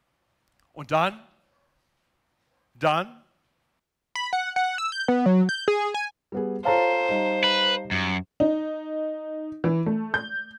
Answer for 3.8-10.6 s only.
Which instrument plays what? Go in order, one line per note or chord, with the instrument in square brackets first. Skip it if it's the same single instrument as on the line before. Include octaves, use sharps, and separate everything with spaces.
[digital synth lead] B5
F#5
F#5
E6
G6
B3
F#3
G6
G#4
G#5
[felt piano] G3 B3 G#4
[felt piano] F4 A4 C#5 [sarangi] C5 [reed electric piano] F5 A5 A#5
[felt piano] G3 D#4
[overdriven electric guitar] B4
F#2
[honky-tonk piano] D#4
E3
A3
G6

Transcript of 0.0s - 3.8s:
Und dann, dann